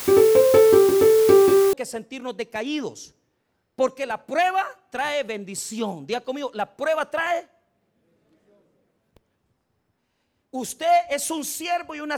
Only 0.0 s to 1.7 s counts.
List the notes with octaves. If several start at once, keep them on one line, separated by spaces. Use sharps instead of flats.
G4
A4
C5
A4
G4
G4
A4
G4
G4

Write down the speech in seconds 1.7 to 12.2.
que sentirnos decaídos. Porque la prueba trae bendición. Diga conmigo, la prueba trae. Usted es un siervo y una